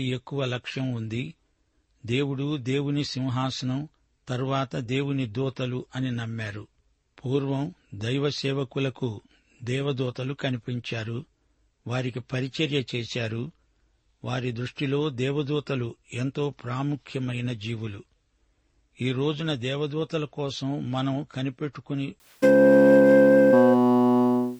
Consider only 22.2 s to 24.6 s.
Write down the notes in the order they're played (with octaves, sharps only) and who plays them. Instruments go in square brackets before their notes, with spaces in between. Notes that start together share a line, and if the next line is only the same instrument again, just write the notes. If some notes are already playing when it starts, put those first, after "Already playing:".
[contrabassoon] C#2 [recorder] C5
[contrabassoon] B2